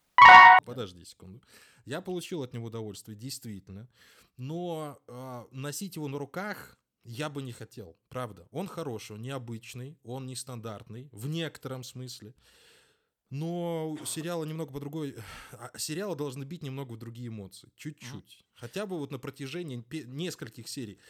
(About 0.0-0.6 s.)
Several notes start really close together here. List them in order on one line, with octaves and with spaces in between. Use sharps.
B5 C#6 A#5 F#5